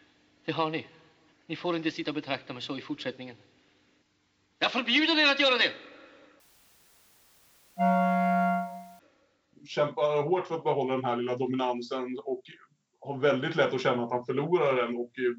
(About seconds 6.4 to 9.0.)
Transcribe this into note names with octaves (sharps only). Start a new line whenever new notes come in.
F#3 F5